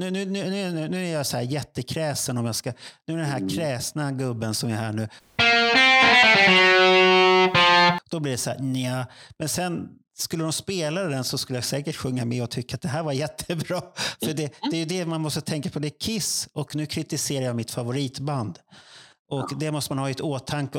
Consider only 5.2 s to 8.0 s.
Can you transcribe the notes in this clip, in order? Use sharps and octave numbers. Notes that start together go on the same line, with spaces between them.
A#3
C4
A#3
B3
A3
G3
F#3
F3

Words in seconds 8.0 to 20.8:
Då blir det så här, nja. Men sen skulle de spela den så skulle jag säkert sjunga med och tycka att det här var jättebra. För det, det är ju det man måste tänka på. Det är Kiss och nu kritiserar jag mitt favoritband. Och Det måste man ha i ett åtanke.